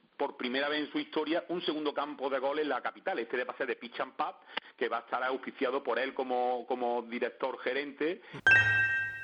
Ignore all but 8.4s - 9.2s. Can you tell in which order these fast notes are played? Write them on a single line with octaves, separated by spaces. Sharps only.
G6 E7 A#6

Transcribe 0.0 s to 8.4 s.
por primera vez en su historia un segundo campo de gol en la capital, este de pase de Pitch and Pub, que va a estar auspiciado por él como, como director gerente